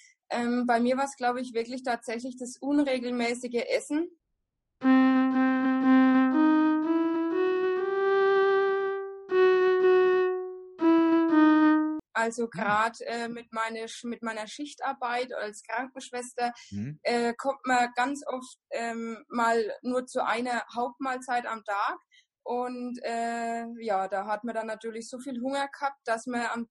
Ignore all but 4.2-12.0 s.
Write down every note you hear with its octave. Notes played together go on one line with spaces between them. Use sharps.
C4
C4
C4
D#4
E4
F#4
G4
F#4
F#4
E4
D#4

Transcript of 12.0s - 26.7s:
Also gerade hm. äh, mit, meine, mit meiner Schichtarbeit als Krankenschwester mhm. äh, kommt man ganz oft ähm, mal nur zu einer Hauptmahlzeit am Tag. Und äh, ja, da hat man dann natürlich so viel Hunger gehabt, dass man am